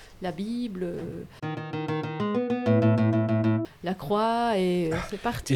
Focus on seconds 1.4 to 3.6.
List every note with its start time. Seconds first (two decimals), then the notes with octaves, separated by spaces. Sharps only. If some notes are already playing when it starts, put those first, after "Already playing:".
1.42 D#3
1.57 D#3
1.73 D#3
1.88 D#3
2.03 D#3
2.20 G#3
2.34 B3
2.50 B3
2.66 A2
2.82 A2
2.98 A2
3.13 A2
3.29 A2
3.44 A2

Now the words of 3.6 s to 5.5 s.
la croix et euh, c'est parti.